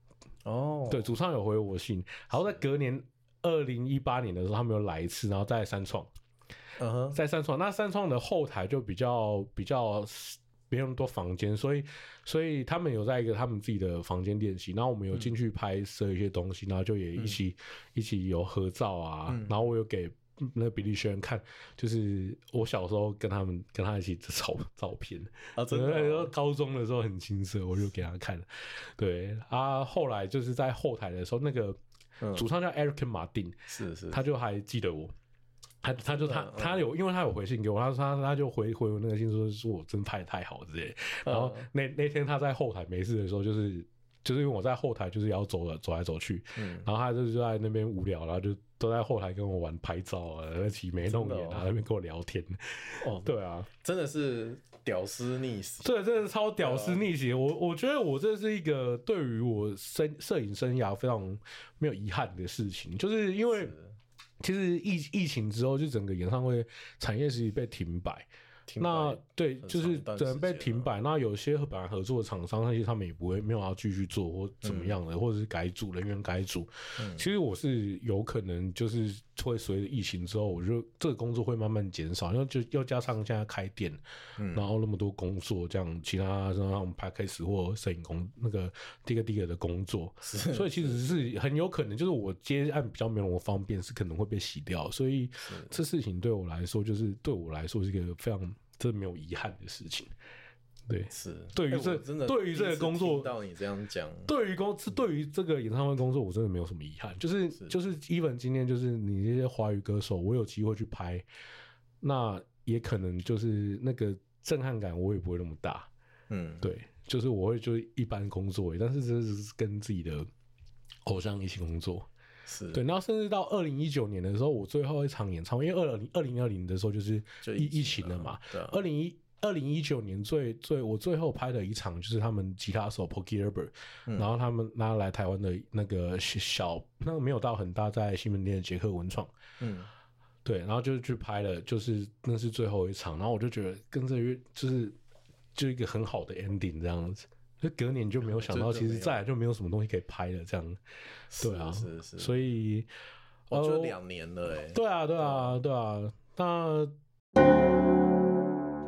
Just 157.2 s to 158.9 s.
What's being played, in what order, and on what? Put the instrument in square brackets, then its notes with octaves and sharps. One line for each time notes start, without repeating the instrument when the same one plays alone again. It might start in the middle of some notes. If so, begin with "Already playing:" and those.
[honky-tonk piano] D2 F#6 A#6 [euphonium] F#3 [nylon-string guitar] C4